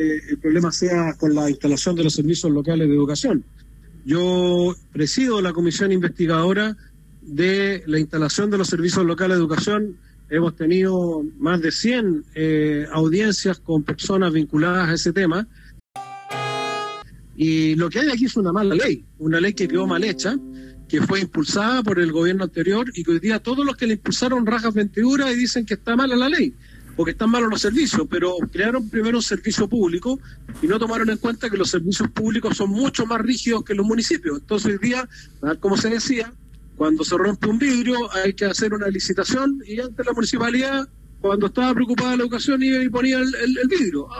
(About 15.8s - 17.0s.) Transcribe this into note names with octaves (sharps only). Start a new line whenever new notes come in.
G4
C3 E3 A#3 G#4